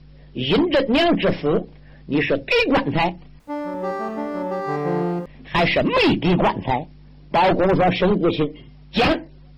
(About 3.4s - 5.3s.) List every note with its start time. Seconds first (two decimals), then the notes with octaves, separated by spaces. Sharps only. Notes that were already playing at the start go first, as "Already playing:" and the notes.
3.48 D4
3.65 F#3
3.82 G4
3.99 A3
4.16 D4
4.33 F#3
4.50 G4
4.67 D3
4.85 F3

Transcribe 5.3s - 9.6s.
还是没给棺材？”包公说：“沈国清讲，